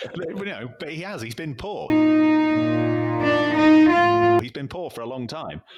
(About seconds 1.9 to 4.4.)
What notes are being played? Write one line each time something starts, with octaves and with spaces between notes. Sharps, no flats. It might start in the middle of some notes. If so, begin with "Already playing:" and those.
Already playing: A#2 D#4
A#2
D4
D#4
A2 F4